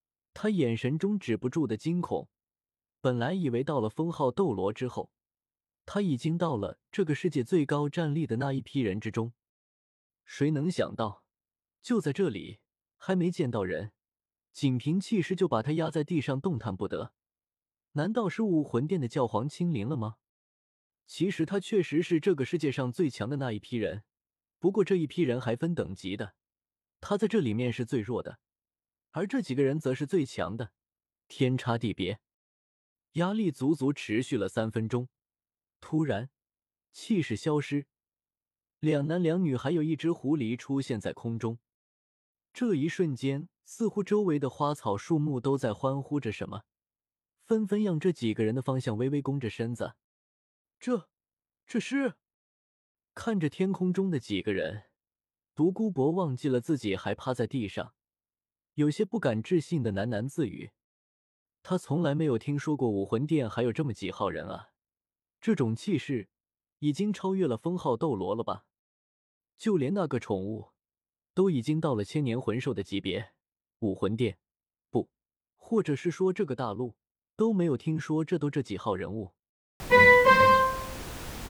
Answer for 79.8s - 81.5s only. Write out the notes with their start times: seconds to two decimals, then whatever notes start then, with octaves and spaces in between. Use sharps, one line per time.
79.92 B4
80.26 C5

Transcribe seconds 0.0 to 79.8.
他眼神中止不住的惊恐。本来以为到了封号斗罗之后，他已经到了这个世界最高战力的那一批人之中，谁能想到，就在这里还没见到人，仅凭气势就把他压在地上动弹不得。难道是武魂殿的教皇亲临了吗？其实他确实是这个世界上最强的那一批人，不过这一批人还分等级的，他在这里面是最弱的，而这几个人则是最强的，天差地别。压力足足持续了三分钟，突然气势消失，两男两女还有一只狐狸出现在空中。这一瞬间，似乎周围的花草树木都在欢呼着什么，纷纷向这几个人的方向微微弓着身子。这，这是看着天空中的几个人，独孤博忘记了自己还趴在地上，有些不敢置信的喃喃自语：“他从来没有听说过武魂殿还有这么几号人啊！这种气势已经超越了封号斗罗了吧？就连那个宠物都已经到了千年魂兽的级别，武魂殿不，或者是说这个大陆都没有听说这都这几号人物。”